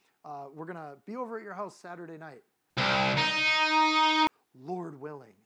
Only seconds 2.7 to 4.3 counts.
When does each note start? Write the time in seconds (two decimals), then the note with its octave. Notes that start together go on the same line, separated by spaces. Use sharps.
2.77 C2
3.17 D#4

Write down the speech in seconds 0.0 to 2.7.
Uh, we're going to be over at your house Saturday night.